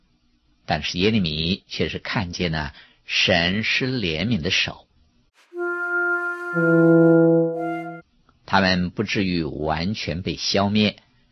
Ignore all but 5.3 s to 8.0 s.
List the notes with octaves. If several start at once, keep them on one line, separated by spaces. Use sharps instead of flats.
F4
E3
F5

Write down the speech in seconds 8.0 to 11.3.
他们不至于完全被消灭，